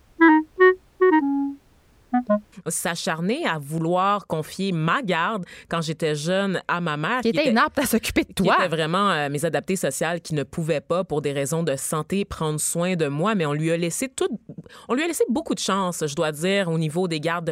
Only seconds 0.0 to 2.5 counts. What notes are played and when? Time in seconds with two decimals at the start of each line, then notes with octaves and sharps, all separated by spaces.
0.21 E4
0.29 D#4
0.60 F#4
1.01 F#4
1.11 D#4
1.21 C#4
2.13 B3
2.30 G#3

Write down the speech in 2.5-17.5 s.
s'acharner à vouloir confier ma garde quand j'étais jeune à ma mère. qui était inapte à s'occuper de qui toi. étaient vraiment euh, mes adaptés sociales qui ne pouvaient pas, pour des raisons de santé, prendre soin de moi. Mais on lui a laissé tout, on lui a laissé beaucoup de chance, je dois dire, au niveau des gardes de